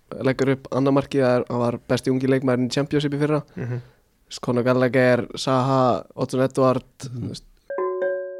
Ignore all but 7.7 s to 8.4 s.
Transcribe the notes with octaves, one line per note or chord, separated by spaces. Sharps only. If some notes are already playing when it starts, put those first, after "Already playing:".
Already playing: C#5
F#4
C#5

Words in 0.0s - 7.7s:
leggur upp annar marki hann var besti ungi leikmærin í Championship í fyrra. Mm -hmm. Conor Gallagher, Saha, Otton Edward mm.